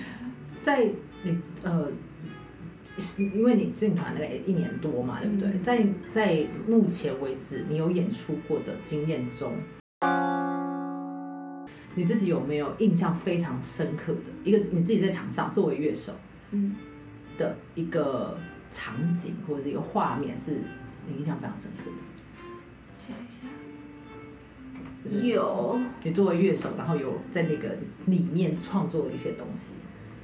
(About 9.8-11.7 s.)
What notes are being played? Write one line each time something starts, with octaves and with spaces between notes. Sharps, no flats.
F3 C#4 F#5 D6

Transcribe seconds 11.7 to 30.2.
你自己有没有印象非常深刻的？一个你自己在场上作为乐手嗯，的一个场景或者是一个画面，是你印象非常深刻的？想一下，有你作为乐手，然后有在那个里面创作了一些东西。